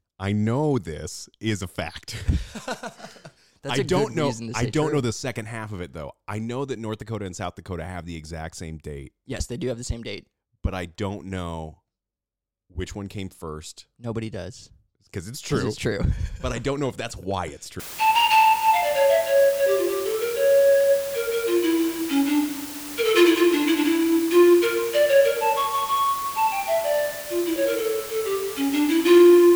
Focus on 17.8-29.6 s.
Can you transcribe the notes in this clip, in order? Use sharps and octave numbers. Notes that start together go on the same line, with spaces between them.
A5
A#5
A5
A5
F5
D5
C#5
E5
C#5
C#5
G4
F4
G4
A4
A#4
C#5
A#4
A#4
F4
E4
C#4
D4
A#4
A4
F4
E4
F4
D4
E4
D4
E4
F4
A#4
D5
C#5
A#4
A5
C#6
C#6
C#6
A5
G5
E5
D5
F4
E4
C#5
A#4
A4
A4
G4
C#4
D4
E4
F4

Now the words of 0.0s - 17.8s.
I know this is a fact. That's I a don't good know. reason to I don't true. know the second half of it though. I know that North Dakota and South Dakota have the exact same date, Yes, they do have the same date. but I don't know which one came first. Nobody does. Because it's true. It's true. But I don't know if that's why it's true.